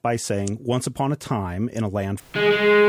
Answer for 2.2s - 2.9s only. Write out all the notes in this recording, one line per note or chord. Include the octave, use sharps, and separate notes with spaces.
G#3
G#3